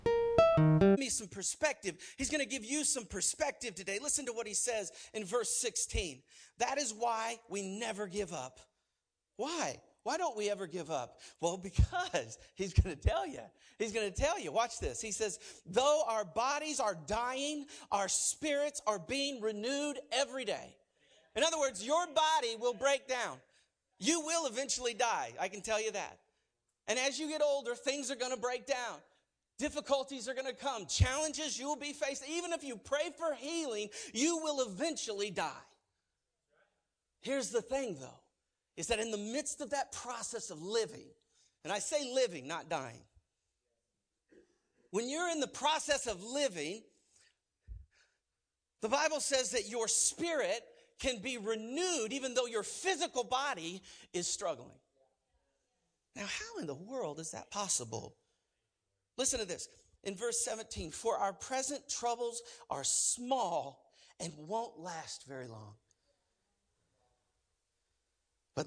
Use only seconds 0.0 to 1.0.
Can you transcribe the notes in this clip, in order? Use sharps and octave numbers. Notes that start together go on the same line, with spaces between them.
A#4
E5
D#3
G3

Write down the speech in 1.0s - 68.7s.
me some perspective. He's going to give you some perspective today. Listen to what he says in verse 16. That is why we never give up. Why? Why don't we ever give up? Well, because he's going to tell you. He's going to tell you. Watch this. He says, though our bodies are dying, our spirits are being renewed every day. In other words, your body will break down. You will eventually die. I can tell you that. And as you get older, things are going to break down. Difficulties are going to come. Challenges you will be faced. Even if you pray for healing, you will eventually die. Here's the thing though is that in the midst of that process of living, and I say living, not dying, when you're in the process of living, the Bible says that your spirit can be renewed even though your physical body is struggling. Now, how in the world is that possible? Listen to this. In verse 17, for our present troubles are small and won't last very long. But